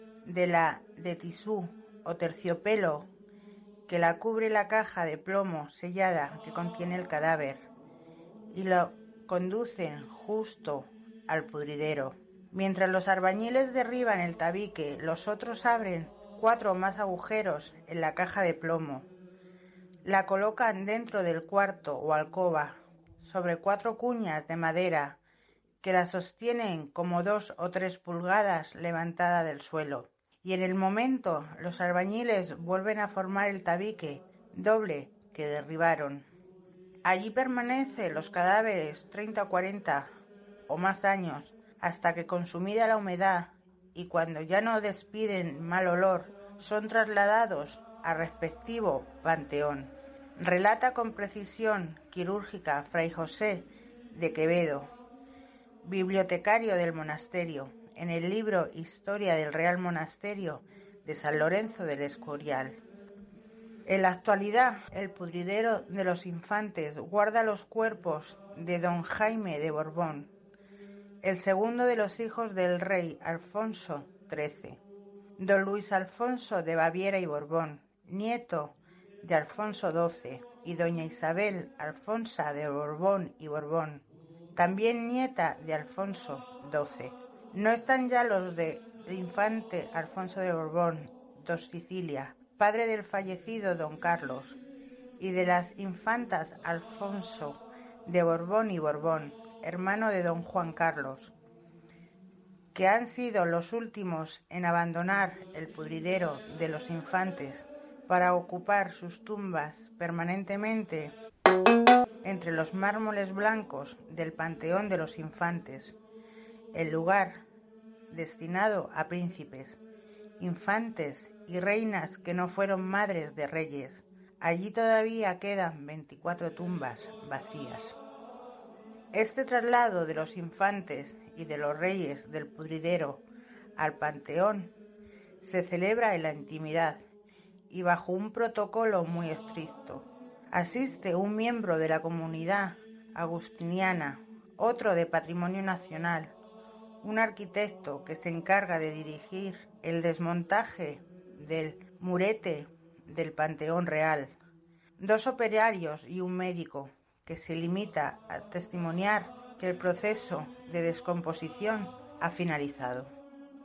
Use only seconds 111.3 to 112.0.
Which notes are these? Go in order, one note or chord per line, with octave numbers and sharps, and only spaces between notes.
F#3
A#3
B3